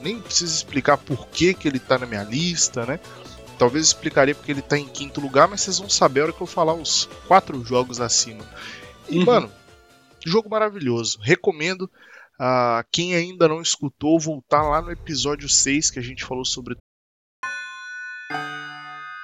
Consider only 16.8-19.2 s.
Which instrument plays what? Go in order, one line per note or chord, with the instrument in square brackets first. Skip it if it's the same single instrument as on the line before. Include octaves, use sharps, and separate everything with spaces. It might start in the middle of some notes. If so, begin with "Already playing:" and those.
[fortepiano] C6 [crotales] F#6 A6 D#7
[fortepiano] D3 F#5 [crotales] D#6 G6 C7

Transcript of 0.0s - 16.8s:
Nem preciso explicar por que, que ele tá na minha lista, né? Talvez eu explicaria porque ele tá em quinto lugar, mas vocês vão saber a hora que eu falar os quatro jogos acima. E, uhum. mano, jogo maravilhoso. Recomendo Uh, quem ainda não escutou, voltar lá no episódio 6 que a gente falou sobre